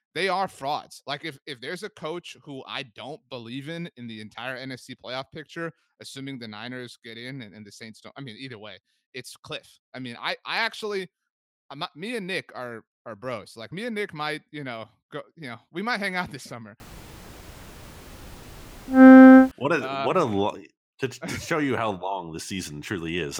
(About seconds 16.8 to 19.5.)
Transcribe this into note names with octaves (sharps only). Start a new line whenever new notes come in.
C4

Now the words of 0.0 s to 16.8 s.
they are frauds. Like if if there's a coach who I don't believe in in the entire NFC playoff picture, assuming the Niners get in and, and the Saints don't. I mean, either way, it's Cliff. I mean, I I actually, I'm me and Nick are are bros. Like me and Nick might, you know, go, you know, we might hang out this summer.